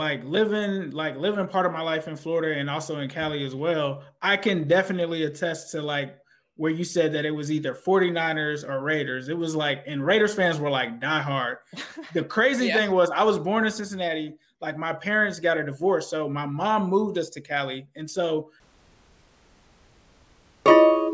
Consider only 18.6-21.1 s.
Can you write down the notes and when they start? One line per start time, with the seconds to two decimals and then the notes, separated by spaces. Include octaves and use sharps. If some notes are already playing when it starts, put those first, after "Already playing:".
20.66 E4 F4 G#4 C#5 D#5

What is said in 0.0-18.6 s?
Like living, like living part of my life in Florida and also in Cali as well. I can definitely attest to like where you said that it was either 49ers or Raiders. It was like, and Raiders fans were like die hard. The crazy yeah. thing was, I was born in Cincinnati. Like my parents got a divorce, so my mom moved us to Cali, and so